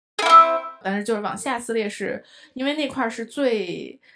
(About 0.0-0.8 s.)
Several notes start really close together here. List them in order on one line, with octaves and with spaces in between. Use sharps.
G#4 E4 A#3 C4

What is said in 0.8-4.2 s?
但是就是往下撕裂是，因为那块儿是最